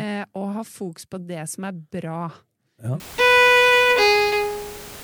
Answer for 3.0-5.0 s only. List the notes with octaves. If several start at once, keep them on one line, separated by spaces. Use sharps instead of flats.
B4
G#4